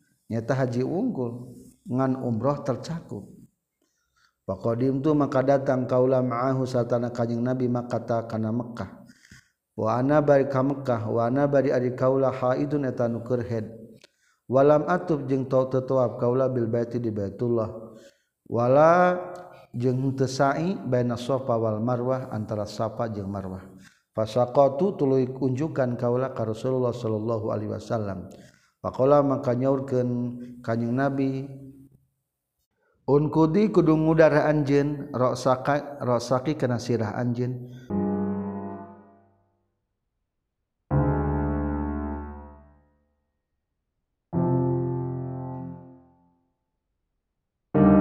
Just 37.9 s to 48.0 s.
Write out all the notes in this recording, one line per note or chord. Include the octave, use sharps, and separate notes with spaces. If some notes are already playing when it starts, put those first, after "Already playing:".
Already playing: G2 F3 G#3
D2 D3 G#3
F2 C3 F3
D#2 D3 G3 A#3 D#4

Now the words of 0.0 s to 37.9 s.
nyata haji unggul ngan umrah tercakup. Pakodim tu maka datang kaulah ma'ahu satana kanyang Nabi makata kana Mekah. Wa ana bari ka Mekah wa ana bari ari kaulah haidun eta nukur head walam atub jeung tau tetuap kaula bil baiti di Baitullah. Wala jeung teu sa'i baina Safa wal Marwah antara Safa jeung Marwah. Fasaqatu tuluy unjukan kaula ka Rasulullah sallallahu alaihi wasallam. Faqala maka nyaurkeun kanjing Nabi unkudi kudu ngudara anjeun rosaka rosaki kana sirah anjeun.